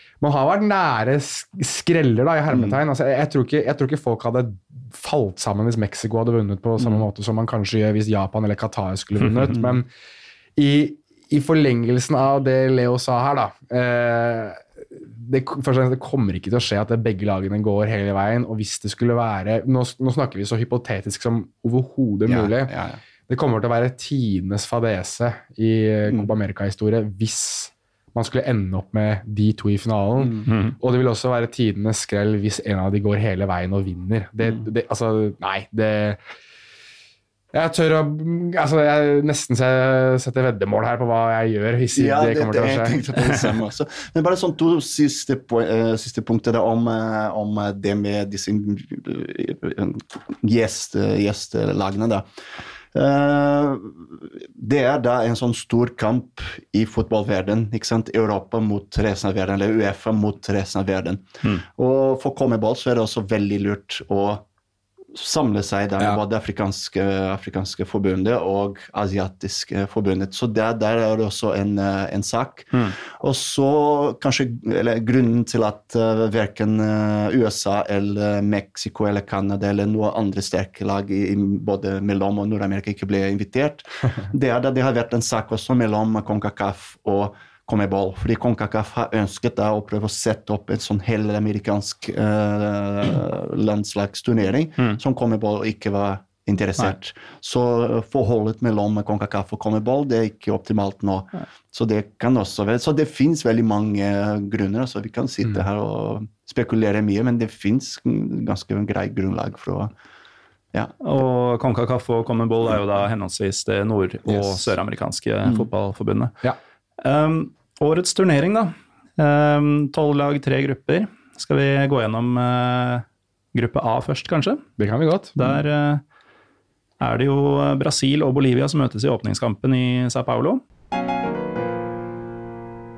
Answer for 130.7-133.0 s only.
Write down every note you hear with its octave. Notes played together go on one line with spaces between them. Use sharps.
B2 F#3 C#4 F5 G#5
F5 G#5
D#3 F#3 A#3 A#4
B4
A#2 F3 A#3 B4